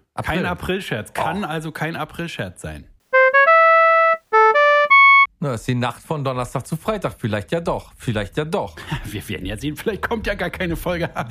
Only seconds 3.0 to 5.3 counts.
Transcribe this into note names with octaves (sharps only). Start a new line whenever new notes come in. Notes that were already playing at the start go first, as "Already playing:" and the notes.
C5
C#5
E5
A4
D5
C#6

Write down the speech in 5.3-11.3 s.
Na, ist die Nacht von Donnerstag zu Freitag. Vielleicht ja doch. Vielleicht ja doch. Wir werden ja sehen, vielleicht kommt ja gar keine Folge.